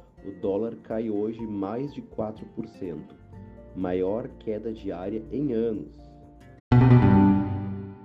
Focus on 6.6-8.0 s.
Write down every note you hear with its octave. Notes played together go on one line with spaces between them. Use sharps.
B2
C3
B2
G2